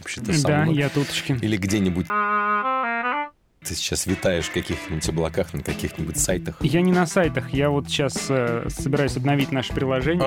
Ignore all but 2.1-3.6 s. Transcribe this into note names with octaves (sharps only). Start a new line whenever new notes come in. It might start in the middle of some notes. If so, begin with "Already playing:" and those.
Already playing: G#3
C4
A#3
B3
D4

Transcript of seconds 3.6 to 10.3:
ты сейчас витаешь в каких-нибудь облаках, на каких-нибудь сайтах? Я не на сайтах, я вот сейчас э, собираюсь обновить наше приложение,